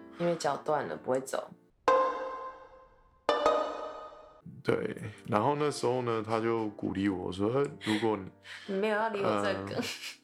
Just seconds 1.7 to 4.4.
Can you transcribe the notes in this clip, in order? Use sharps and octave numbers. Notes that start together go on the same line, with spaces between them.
C5
D5
D#5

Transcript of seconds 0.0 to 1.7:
因为脚断了不会走，